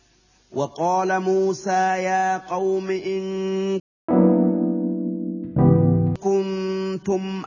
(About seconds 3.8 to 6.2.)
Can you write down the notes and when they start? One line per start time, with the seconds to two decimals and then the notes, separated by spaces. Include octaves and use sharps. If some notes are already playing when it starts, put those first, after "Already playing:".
4.08 F#3 A#3 B3 D4 E4
5.56 C#2 G#2 E3 B3 G4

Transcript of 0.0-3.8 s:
وقال موسى يا قوم إن